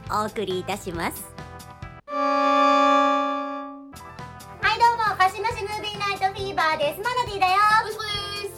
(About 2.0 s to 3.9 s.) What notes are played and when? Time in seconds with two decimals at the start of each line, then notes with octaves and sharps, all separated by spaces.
2.11 C#4 D5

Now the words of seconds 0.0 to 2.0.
お送りいたします。